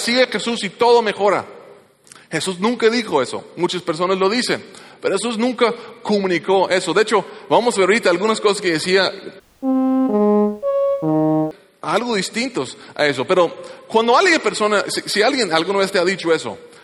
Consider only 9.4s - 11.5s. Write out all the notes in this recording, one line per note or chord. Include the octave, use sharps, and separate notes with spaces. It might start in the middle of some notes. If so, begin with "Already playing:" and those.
C4
G#3
C#5
D#3